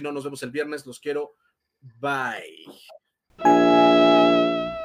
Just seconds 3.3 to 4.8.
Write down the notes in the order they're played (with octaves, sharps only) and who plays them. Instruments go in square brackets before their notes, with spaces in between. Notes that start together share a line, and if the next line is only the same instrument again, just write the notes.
[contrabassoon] A#1 [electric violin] E5 [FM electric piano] G#5